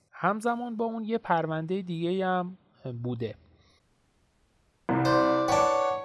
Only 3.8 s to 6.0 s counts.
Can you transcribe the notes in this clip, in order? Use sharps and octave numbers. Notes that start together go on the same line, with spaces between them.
C2
C5 D5
D4 B4 C#5 F#5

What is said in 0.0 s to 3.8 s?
همزمان با اون یه پرونده دیگه هم بوده.